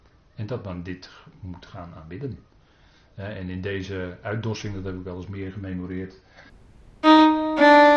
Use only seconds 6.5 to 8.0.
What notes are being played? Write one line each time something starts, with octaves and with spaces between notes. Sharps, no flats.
D#4
D4